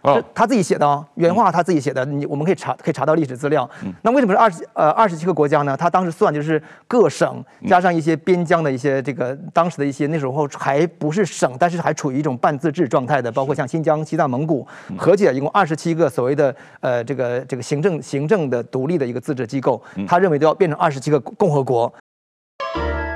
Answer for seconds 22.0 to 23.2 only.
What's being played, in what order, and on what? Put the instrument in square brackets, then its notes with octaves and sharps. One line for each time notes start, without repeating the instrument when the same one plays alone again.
[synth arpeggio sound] C#5 C6 [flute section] E5 D6
[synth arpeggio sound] D2 E4 B5 [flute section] A#4 D5 E5
[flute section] E5 A5 G#6